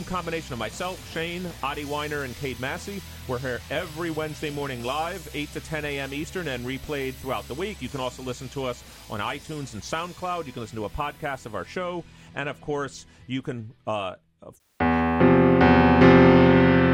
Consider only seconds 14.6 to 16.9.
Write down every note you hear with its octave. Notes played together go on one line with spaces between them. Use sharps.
E2
C3 F3
E2
C3 F3